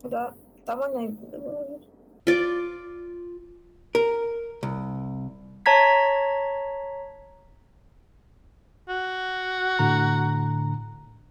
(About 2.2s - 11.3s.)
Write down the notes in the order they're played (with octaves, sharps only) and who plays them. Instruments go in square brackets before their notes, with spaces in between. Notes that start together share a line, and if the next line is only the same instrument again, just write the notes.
[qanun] F4 D5
[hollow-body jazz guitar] A#4
C2
[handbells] C#5 A5 A#5 G#6 B6
[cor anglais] F#4
[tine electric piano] A2 D3 A#5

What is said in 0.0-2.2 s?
Да, там она и была.